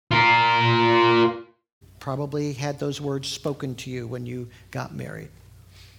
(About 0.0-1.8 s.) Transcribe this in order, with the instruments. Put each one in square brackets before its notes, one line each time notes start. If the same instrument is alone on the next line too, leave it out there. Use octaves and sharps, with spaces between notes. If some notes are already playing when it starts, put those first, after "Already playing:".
[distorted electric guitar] F4 A#4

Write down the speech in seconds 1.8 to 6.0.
probably had those words spoken to you when you got married.